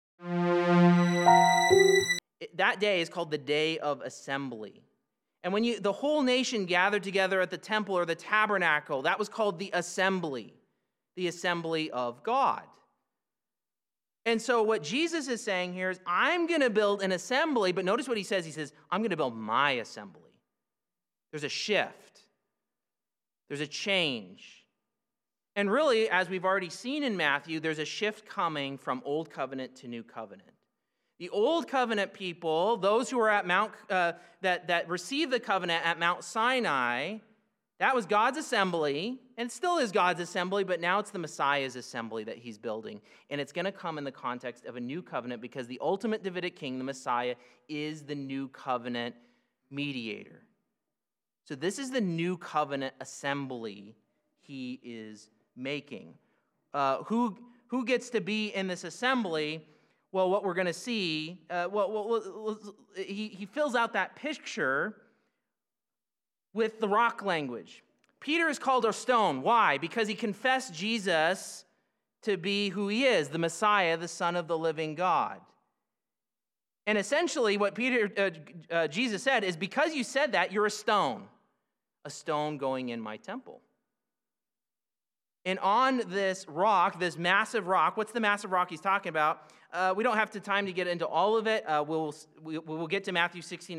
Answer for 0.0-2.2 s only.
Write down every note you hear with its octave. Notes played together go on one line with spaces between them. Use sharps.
F3
B6
F5 F#5 A#5
F#4 G4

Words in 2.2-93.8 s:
that day is called the Day of Assembly. And when you, the whole nation gathered together at the temple or the tabernacle, that was called the assembly, the assembly of God. And so, what Jesus is saying here is, I'm going to build an assembly, but notice what he says. He says, I'm going to build my assembly. There's a shift, there's a change. And really, as we've already seen in Matthew, there's a shift coming from Old Covenant to New Covenant. The Old Covenant people, those who are at Mount, uh, that, that received the covenant at Mount Sinai, that was God's assembly, and still is God's assembly, but now it's the Messiah's assembly that he's building. And it's going to come in the context of a new covenant because the ultimate Davidic king, the Messiah, is the new covenant mediator. So, this is the new covenant assembly he is making. Uh, who, who gets to be in this assembly? Well, what we're going to see, uh, well, well, he, he fills out that picture with the rock language. Peter is called a stone. Why? Because he confessed Jesus to be who he is, the Messiah, the Son of the living God. And essentially, what Peter, uh, uh, Jesus said is because you said that, you're a stone, a stone going in my temple. And on this rock, this massive rock, what's the massive rock he's talking about? Uh, we don't have the time to get into all of it. Uh, we'll, we, will get to Matthew 16